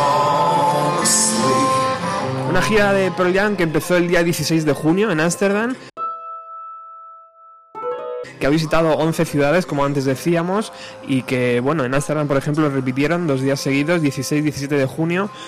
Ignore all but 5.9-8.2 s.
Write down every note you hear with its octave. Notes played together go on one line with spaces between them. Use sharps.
E5
A4
B4
C#5
D#5